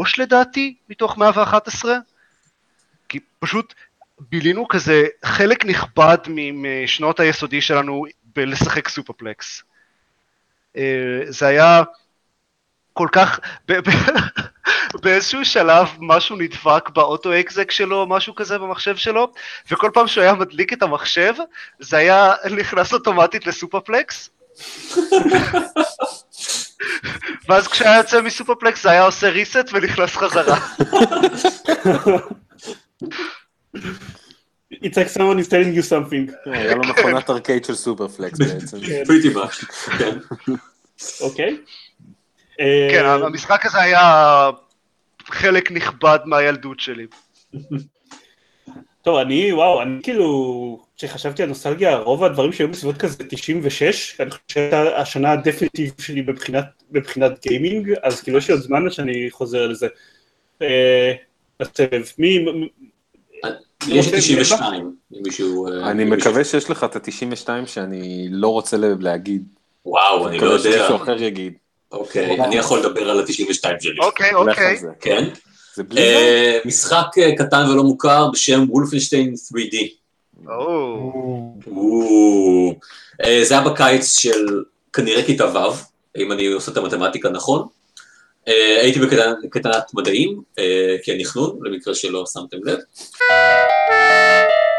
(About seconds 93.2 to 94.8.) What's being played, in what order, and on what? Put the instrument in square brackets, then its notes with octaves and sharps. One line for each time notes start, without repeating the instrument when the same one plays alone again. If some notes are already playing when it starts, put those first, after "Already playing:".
Already playing: [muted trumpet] B4
[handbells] E5 F#5
F#5
D#5 F5
F5 G5
[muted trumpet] A4
[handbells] F#5
D#5 F5
D#5 F5
D5 E5